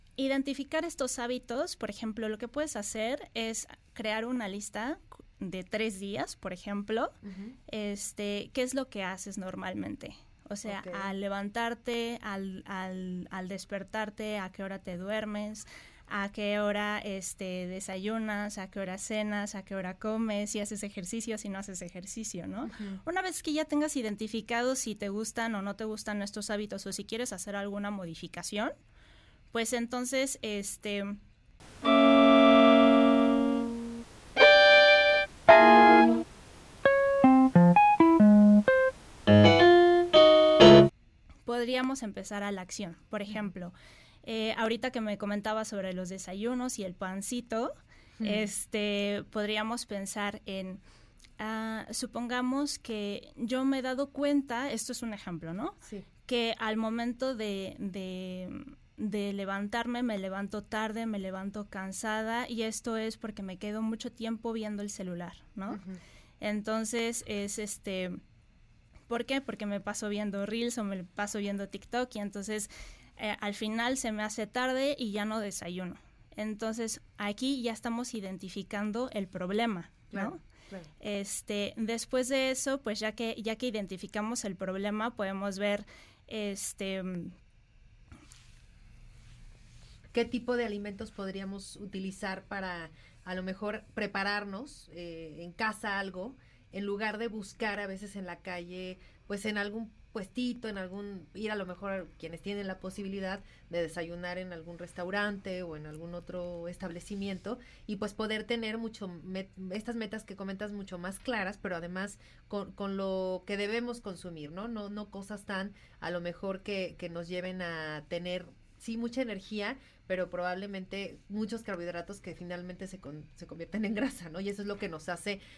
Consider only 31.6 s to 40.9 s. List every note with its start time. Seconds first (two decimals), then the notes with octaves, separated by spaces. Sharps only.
31.85 A#3 C#4 E5 D6
34.37 D5 G5
35.49 A#3 E4 F4 G#4 E5 G#5 A5
36.85 C#5
37.24 C4
37.55 F3
37.76 G#5
38.00 E4
38.20 G#3
38.68 C5
39.28 G#2
39.44 E3 F#5
39.59 F4
40.14 D#4 F#4
40.60 C#2 A3 E4 B4 A#5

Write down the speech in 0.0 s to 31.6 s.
identificar estos hábitos. Por ejemplo, lo que puedes hacer es crear una lista de tres días, por ejemplo, este, ¿qué es lo que haces normalmente? O sea, al levantarte, al, al, al despertarte, a qué hora te duermes, a qué hora este, desayunas, a qué hora cenas, a qué hora comes, si haces ejercicio, si no haces ejercicio, ¿no? Una vez que ya tengas identificado si te gustan o no te gustan estos hábitos o si quieres hacer alguna modificación, pues entonces este,